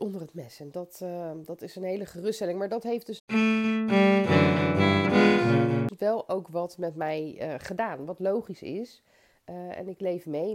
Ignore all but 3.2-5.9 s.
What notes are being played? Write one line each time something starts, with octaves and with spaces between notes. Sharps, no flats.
A3
G3
F#2 D3 E3
G2 E4
G#3 B3 F4
A#2 C#3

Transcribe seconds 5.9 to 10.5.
wel ook wat met mij uh, gedaan. Wat logisch is. En ik leef mee